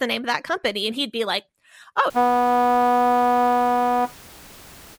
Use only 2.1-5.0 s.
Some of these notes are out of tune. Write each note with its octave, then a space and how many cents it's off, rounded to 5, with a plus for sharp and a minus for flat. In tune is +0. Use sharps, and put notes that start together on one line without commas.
B3 -15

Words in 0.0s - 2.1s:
the name of that company? And he'd be like, oh,